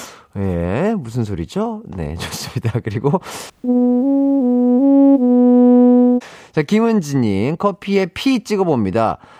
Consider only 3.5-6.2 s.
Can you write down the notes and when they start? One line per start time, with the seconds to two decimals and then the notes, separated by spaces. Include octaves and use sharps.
3.64 B3
4.03 C#4
4.41 B3
4.80 C#4
5.18 B3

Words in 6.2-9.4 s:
자, 김은지님, 커피에 피 찍어봅니다.